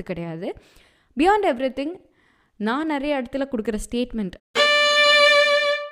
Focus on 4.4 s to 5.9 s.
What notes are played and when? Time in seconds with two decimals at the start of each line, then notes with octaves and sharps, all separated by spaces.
4.55 D5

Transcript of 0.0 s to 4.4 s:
கிடையாது. பியாண்ட் எவ்ரி திங் நான் நிறைய இடத்துல கொடுக்குற statement